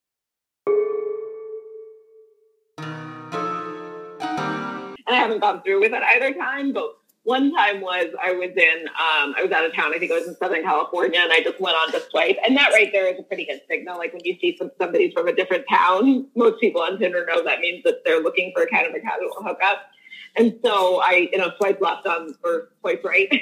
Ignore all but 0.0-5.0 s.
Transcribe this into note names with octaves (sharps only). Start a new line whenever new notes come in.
G#4 A4
B2 D#3
F3 D#4 A4 C#5
D#4 F#5 G5
D#3 G3 A#3 C4